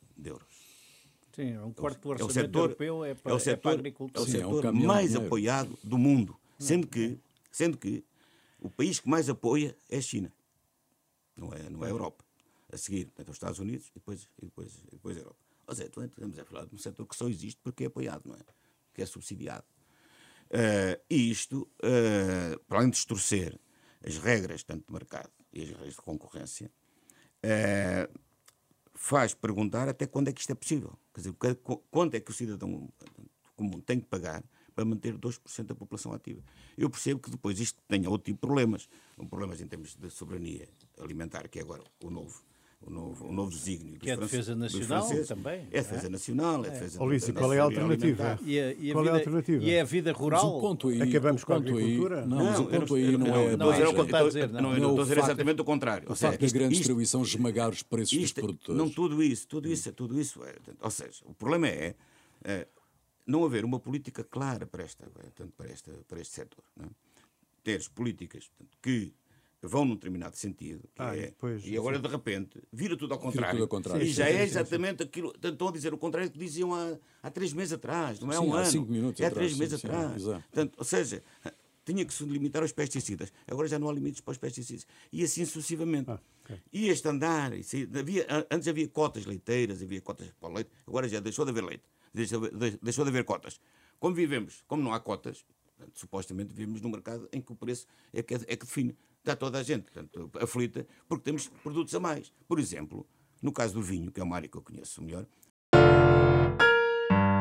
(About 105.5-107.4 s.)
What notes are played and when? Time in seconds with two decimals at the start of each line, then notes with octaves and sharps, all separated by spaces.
105.73 F1 D3 F4
106.60 A#4 F6 G#6
107.10 G2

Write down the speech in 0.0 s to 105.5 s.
de euros. Sim, é um quarto do orçamento é o setor, europeu é para, é o setor, é para a agricultura. É o setor Sim, é um mais apoiado do mundo, sendo que, sendo que o país que mais apoia é a China, não é, não é a Europa. A seguir, portanto, os Estados Unidos e depois, e depois, e depois a Europa. Ou seja, estamos a falar de um setor que só existe porque é apoiado, não é? Que é subsidiado. Uh, e isto, uh, para além de distorcer as regras tanto de mercado e as regras de concorrência, uh, faz perguntar até quando é que isto é possível. Quer dizer, quanto é que o cidadão comum tem que pagar para manter 2% da população ativa. Eu percebo que depois isto tenha outro tipo de problemas. Problemas em termos de soberania alimentar, que é agora o novo o novo, o novo desígnio. Que é a defesa nacional também. É a defesa é? nacional, é a defesa oh, Luís, qual é a alternativa? E a, e a qual vida, é a alternativa? E é a vida rural. Mas o ponto aí, Acabamos o ponto com a agricultura? Aí, não, não, o ponto aí não, é... Não, não, estou a dizer, não, não, estou a dizer exatamente o contrário. O facto da grande distribuição esmagar os preços dos produtores. Não, tudo isso, tudo isso, tudo isso. É, ou seja, o problema é, é não haver uma política clara para, esta, para, esta, para este setor. Não é? Teres políticas que vão num determinado sentido. Ah, é, pois, e agora, sim. de repente, vira tudo ao contrário. Tudo ao contrário. E sim, já sim, é exatamente aquilo. Estão a dizer o contrário que diziam há, há três meses atrás, não é um ano. Cinco minutos é há três meses atrás. Portanto, ou seja, tinha que se limitar aos pesticidas. Agora já não há limites para os pesticidas. E assim sucessivamente. Ah, okay. E este andar, havia, antes havia cotas leiteiras, havia cotas para o leite, agora já deixou de haver leite, deixou, deixou de haver cotas. Como vivemos, como não há cotas, supostamente vivemos num mercado em que o preço é que, é que define. Está toda a gente portanto, aflita porque temos produtos a mais. Por exemplo, no caso do vinho, que é uma área que eu conheço melhor,